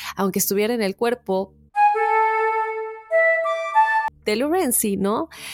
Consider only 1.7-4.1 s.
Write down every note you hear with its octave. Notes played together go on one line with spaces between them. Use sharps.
G#5
A4
E5
D6
A5